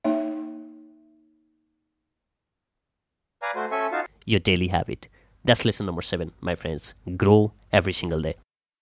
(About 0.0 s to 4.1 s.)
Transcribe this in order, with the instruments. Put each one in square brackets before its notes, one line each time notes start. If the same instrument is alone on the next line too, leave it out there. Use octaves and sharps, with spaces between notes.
[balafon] A#3 D#4 C#5 E5
[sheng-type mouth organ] B4 D5 F5 G#5 A#5
A3 F#4 C5
C#4 A4 E5 G#5 C#6
D#4 F4 F#4 F5 A5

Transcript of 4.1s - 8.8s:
your daily habit. That's lesson number seven, my friends. Grow every single day.